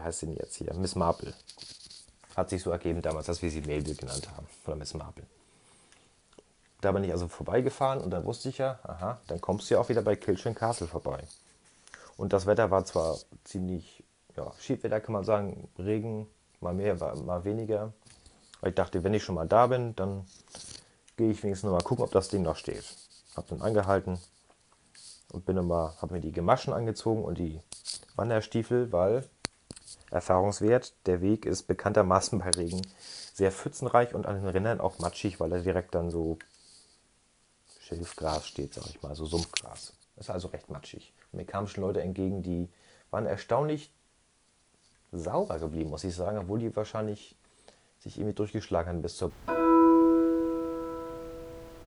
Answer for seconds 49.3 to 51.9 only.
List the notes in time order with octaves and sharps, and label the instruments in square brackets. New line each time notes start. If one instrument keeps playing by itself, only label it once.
[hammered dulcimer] E4 B4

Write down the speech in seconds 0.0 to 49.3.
heißt sie denn jetzt hier? Miss Marple. Hat sich so ergeben damals, dass wir sie Mabel genannt haben. Oder Miss Marple. Da bin ich also vorbeigefahren und dann wusste ich ja, aha, dann kommst du ja auch wieder bei Kilchen Castle vorbei. Und das Wetter war zwar ziemlich, ja, Schiedwetter kann man sagen, Regen, mal mehr, mal weniger. Aber ich dachte, wenn ich schon mal da bin, dann gehe ich wenigstens noch mal gucken, ob das Ding noch steht. Habe dann angehalten und bin nochmal, habe mir die Gemaschen angezogen und die Wanderstiefel, weil Erfahrungswert, der Weg ist bekanntermaßen bei Regen sehr pfützenreich und an den Rändern auch matschig, weil er direkt dann so Schilfgras steht, sag ich mal, so Sumpfgras. ist also recht matschig. Mir kamen schon Leute entgegen, die waren erstaunlich sauber geblieben, muss ich sagen, obwohl die wahrscheinlich sich irgendwie durchgeschlagen haben bis zur